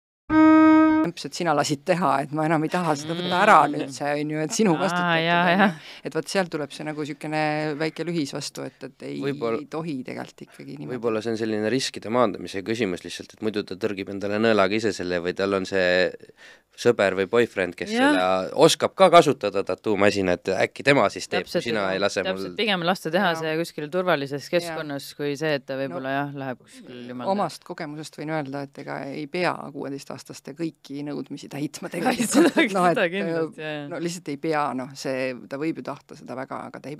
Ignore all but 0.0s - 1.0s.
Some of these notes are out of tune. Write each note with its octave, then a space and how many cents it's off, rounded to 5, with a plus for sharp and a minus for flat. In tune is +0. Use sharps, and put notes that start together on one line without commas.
D#4 +15